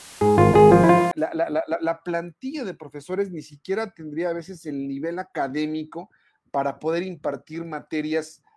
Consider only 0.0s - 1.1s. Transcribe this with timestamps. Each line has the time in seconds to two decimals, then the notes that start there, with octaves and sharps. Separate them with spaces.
0.21 G#2 G#4
0.38 G#1 F4
0.55 G#1 G#4
0.71 F3 F4
0.83 E4
0.89 F4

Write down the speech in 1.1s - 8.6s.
La, plantilla de profesores ni siquiera tendría a veces el nivel académico para poder impartir materias